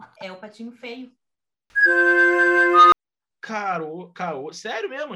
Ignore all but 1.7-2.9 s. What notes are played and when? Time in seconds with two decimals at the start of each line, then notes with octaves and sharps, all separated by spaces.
1.76 G#6
1.84 F4 C5 G6
2.73 D#6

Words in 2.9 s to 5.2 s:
Caro, caro, sério mesmo?